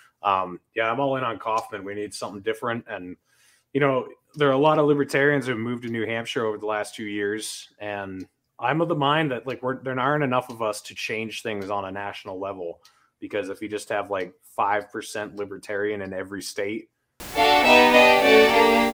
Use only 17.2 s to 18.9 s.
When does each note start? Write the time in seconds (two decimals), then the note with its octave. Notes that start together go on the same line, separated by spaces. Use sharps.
17.36 D4 F#4 A4 F5
17.64 B3 D#4 G4 E5
17.92 D4 G4 D#5
18.21 A3 C#4 F#4 A4 D5
18.49 A#3 D4 G4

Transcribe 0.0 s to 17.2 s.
um, yeah, I'm all in on Kauffman. We need something different, and you know, there are a lot of libertarians who have moved to New Hampshire over the last two years, and I'm of the mind that like we're there aren't enough of us to change things on a national level because if you just have like 5% libertarian in every state